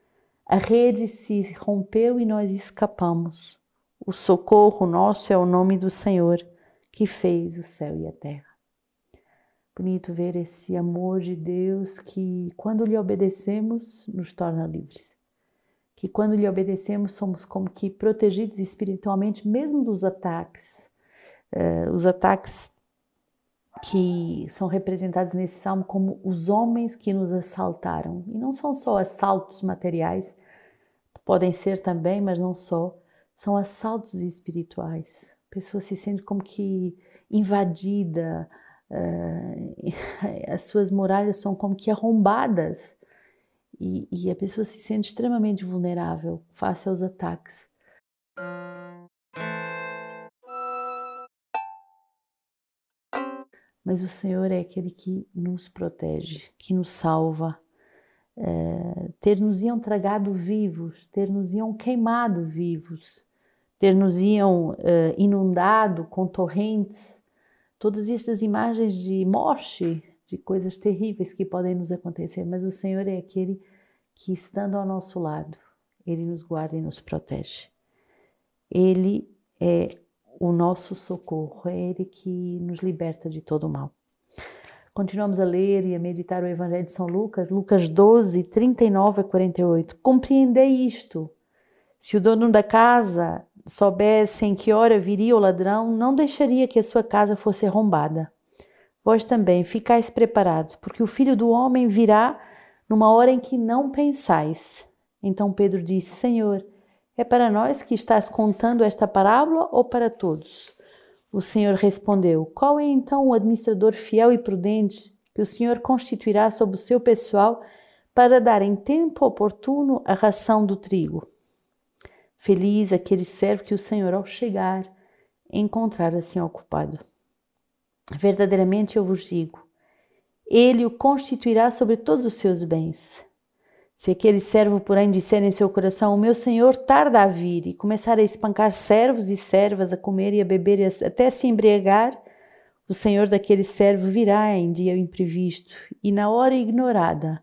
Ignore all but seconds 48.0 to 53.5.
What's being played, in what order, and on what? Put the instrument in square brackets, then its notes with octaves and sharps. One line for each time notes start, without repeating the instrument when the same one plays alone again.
[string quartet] F3 [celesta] C#5 F6
[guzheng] E3 A3 [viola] C5
[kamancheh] B3 E6
[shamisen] G5 A5
C4 C#4 G4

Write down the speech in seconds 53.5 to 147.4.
Mas o Senhor é aquele que nos protege, que nos salva. Uh, ter-nos iam tragado vivos, ter-nos iam queimado vivos, ter-nos iam uh, inundado com torrentes, todas estas imagens de morte, de coisas terríveis que podem nos acontecer, mas o Senhor é aquele que, estando ao nosso lado, Ele nos guarda e nos protege. Ele é o nosso socorro, é Ele que nos liberta de todo o mal. Continuamos a ler e a meditar o Evangelho de São Lucas, Lucas 12, 39 a 48. Compreendei isto. Se o dono da casa soubesse em que hora viria o ladrão, não deixaria que a sua casa fosse arrombada. Vós também ficais preparados, porque o filho do homem virá numa hora em que não pensais. Então Pedro disse: Senhor, é para nós que estás contando esta parábola ou para todos? O Senhor respondeu: Qual é então o administrador fiel e prudente que o Senhor constituirá sobre o seu pessoal para dar em tempo oportuno a ração do trigo? Feliz aquele servo que o Senhor, ao chegar, encontrar assim ocupado. Verdadeiramente eu vos digo: ele o constituirá sobre todos os seus bens. Se aquele servo, porém, disser em seu coração: O meu senhor tarda a vir, e começar a espancar servos e servas, a comer e a beber e até se embriagar, o senhor daquele servo virá em dia imprevisto e na hora ignorada.